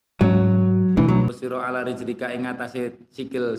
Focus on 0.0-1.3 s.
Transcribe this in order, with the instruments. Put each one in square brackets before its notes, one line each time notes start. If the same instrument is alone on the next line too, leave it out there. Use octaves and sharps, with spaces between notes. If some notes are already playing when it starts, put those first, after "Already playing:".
[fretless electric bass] G#2 G#3 C#4 [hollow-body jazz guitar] F#3
[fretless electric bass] B2 A3 D4 [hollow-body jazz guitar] E3
[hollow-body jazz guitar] F#3